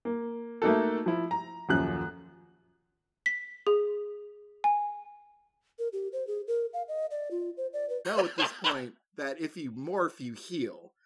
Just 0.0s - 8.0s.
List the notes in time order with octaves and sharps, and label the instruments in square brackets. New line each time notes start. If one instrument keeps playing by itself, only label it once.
[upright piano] A#3
A3 A#3 D#4 F#4 A4
F3 E4
A#5
D#1 F#2 F3 F#6
[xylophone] B6
G#4
G#5
[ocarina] A#4
G4
C5
G#4
A#4
F5
D#5
D5
F4
C5
D5
B4